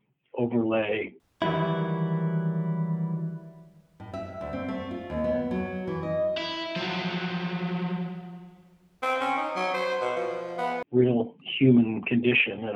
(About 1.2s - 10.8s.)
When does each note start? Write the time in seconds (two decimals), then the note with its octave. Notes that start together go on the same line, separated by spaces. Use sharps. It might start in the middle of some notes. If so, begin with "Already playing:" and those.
1.42 D#3 E3 F#3 G3 E4
4.00 A2
4.14 E5
4.41 D2
4.53 C4
4.68 A3
4.91 F4
5.10 D#2
5.24 B3
5.51 F#3
5.87 E3
6.03 D#5
6.37 E4
6.76 F3 F#3
9.02 C4
9.21 C#4
9.37 D#4
9.56 F#3
9.74 C5
10.01 B2
10.16 F3
10.58 B3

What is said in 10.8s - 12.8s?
real human condition and